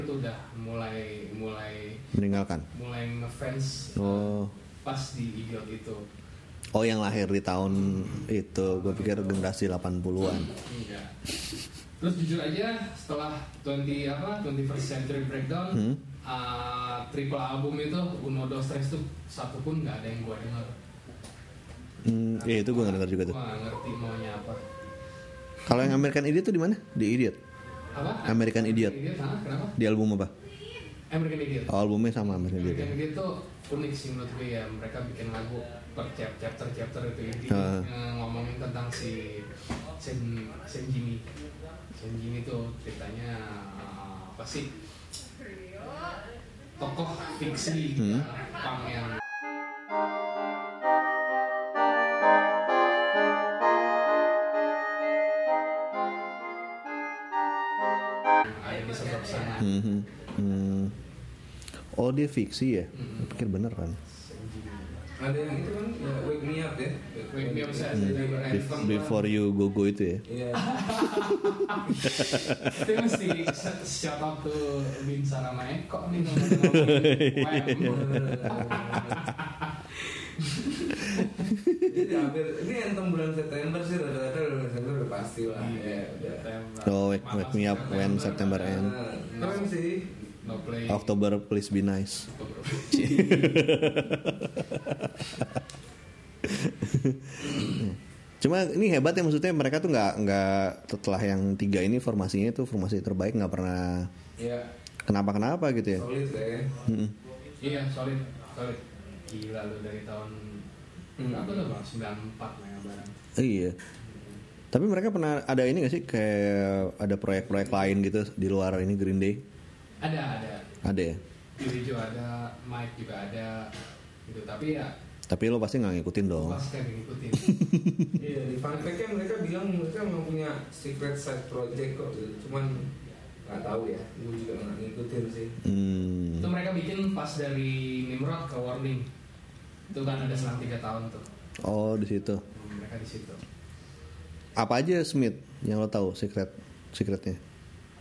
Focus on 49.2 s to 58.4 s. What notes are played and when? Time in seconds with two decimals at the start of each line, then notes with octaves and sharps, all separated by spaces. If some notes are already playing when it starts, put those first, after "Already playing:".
Already playing: G#5
49.42 D4 G#4
49.88 G#3 D#4 G4 F5
50.35 G#3 D4 G4
50.81 C4 D#4 G4 D#5
51.28 C4 G4
51.74 A#3 D4 G4 D5
52.21 G#3 C4 D#4 G#4
52.67 C4 F4 G#4 D5
53.14 G#3 D4 G#4
53.60 A#3 F4 G#4 D#5
54.06 D4 F4 G#4
54.53 D4 G#4 D#5
55.00 D4 G#4
55.46 C4 D#4 G#4
55.92 G#3 C4 F4 F5
56.38 A#3 F4 G#4
56.84 D4 G#4 G#5
57.31 D4 G4 A#5
57.78 G#3 C4 G4
58.24 C4 D#4 G#4 G5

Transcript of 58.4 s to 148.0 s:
ada di seberang sana. Hmm, hmm, hmm. Oh dia fiksi ya? Hmm. Pikir bener kan. Ada yang itu kan ya, Wake Me Up ya Wake Me Up Said Hmm. Bef- Anthem. Before you go go itu ya. Iya. Itu mesti shout out to Bin Sarama Eko nih. Jadi hampir ini anthem bulan September sih rata-rata bulan September udah pasti lah. Ya, udah. September. Oh, wake, wake me up when September end. Nah, keren sih. No play. October please be nice. Cuma ini hebat ya maksudnya mereka tuh nggak nggak setelah yang tiga ini formasinya itu formasi terbaik nggak pernah Ya, kenapa kenapa gitu ya. solid ya. Mm-mm. Iya, solid, solid. Gila lu dari tahun Hmm. berapa tuh bang? 94 lah ya barang. Iya. Tapi mereka pernah ada ini gak sih kayak ada proyek-proyek lain gitu di luar ini Green Day? Ada, ada. Ada ya. Billy Joe ada, Mike juga ada. Gitu. Tapi ya Tapi lo pasti nggak ngikutin dong. pas kayak ngikutin. Iya, di fun fact-nya mereka bilang mereka memang punya secret side project kok gitu. Cuman nggak tahu ya, gue juga nggak ngikutin sih. Hmm. itu mereka bikin pas dari Nimrod ke Warning. Itu kan ada selang 3 tahun tuh. Oh di situ. Hmm, Mereka di situ. Apa aja Smith yang lo tahu secret secretnya?